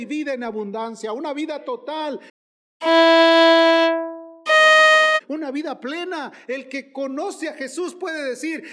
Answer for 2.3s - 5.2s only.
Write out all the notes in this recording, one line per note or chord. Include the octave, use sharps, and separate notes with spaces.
E4
D#5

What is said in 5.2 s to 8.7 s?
una vida plena. El que conoce a Jesús puede decir,